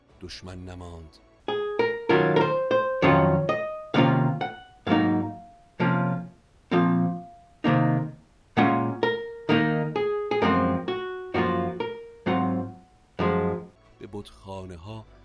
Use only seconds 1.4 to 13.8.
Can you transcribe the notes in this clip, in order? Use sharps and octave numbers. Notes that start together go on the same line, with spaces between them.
G#4
A#4
D#3 F#3 C#4 F4 A#4
A#4
C5
C5
F2 D#3 F#3 C#4 F4 C#5
D#5
C3 D#3 A#3 C#4 F4 F5
F#5
G#2 F#3 A#3 D#4 F5
C3 F3 A#3 C#4 F4
A#2 F3 C4 F5
C3 D#3 A#3 D#4
A#2 G#3 C#4 F4 F#5
A#4
D#3 A#3 D#4 A#4
G#4
G#4
F#2 F3 G#3 C4 A#4
F#4
F#2 F3 A#3 F4 F#4
A#4
G#2 F#3 C4 F4 F#5
F#2 F3 G#3